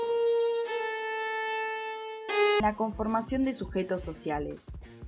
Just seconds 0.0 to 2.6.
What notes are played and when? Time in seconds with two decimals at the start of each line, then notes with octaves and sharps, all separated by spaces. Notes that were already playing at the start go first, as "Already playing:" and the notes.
Already playing: A#4
0.66 A4
2.29 G#4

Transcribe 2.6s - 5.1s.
la conformación de sujetos sociales.